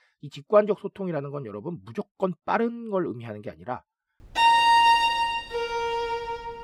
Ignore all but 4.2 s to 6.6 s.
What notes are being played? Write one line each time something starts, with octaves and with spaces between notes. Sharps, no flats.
A#5
A#4